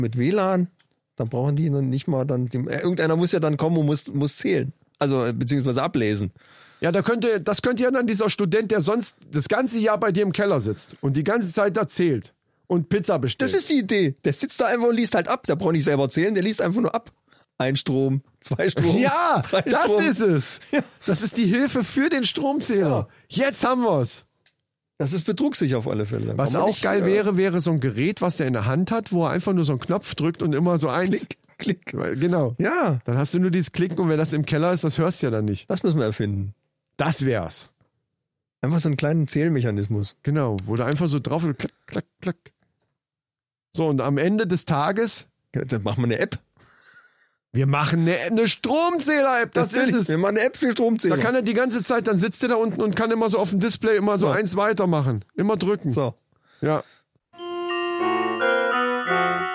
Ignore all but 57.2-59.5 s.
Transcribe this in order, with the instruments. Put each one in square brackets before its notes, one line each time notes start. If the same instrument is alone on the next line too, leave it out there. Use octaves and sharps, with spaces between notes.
[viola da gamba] F4 [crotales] G7
[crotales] D6 A#6 F7
[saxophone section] A2 F#4
[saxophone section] A#3 C4 B4 [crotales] F6 F#6
[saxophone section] B3 [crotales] D#6 E6 A6
[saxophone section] F2 F3 [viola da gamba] F#4 [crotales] F6 F#6 B6